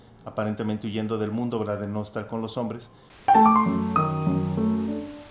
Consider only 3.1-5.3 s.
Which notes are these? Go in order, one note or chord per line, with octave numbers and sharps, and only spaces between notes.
G5
A3 A5
D6
C6
F#2
D#3 D#6
F#2
A3
D4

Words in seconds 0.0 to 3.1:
aparentemente huyendo del mundo, ¿verdad? De no estar con los hombres,